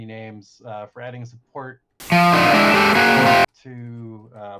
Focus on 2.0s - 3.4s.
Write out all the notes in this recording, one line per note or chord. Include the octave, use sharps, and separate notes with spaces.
F3
D3 D#4 F4
G#3 D4 E4
G#3 G4 A4
A#3 F#4 G#4
C3
F4 G4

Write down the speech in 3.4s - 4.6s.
to uh,